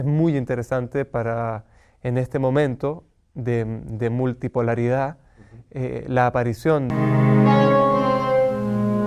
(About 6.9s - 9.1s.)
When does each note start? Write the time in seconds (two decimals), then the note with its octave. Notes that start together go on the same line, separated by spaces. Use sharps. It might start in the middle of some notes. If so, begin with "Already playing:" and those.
Already playing: C3 D#3 G#3
7.46 C#4 C#5
7.95 C4 C5
8.44 A#2 G#3